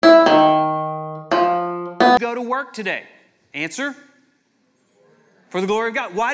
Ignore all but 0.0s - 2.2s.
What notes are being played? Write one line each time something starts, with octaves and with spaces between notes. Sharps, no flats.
E4
D#3
F3
B3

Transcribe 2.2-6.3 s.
go to work today? Answer for the glory of God. Why